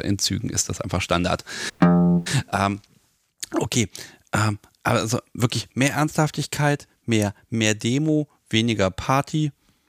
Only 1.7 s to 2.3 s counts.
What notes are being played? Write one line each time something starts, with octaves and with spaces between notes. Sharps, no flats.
F2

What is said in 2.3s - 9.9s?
Ähm, okay, ähm, aber also wirklich mehr Ernsthaftigkeit, mehr, mehr Demo, weniger Party.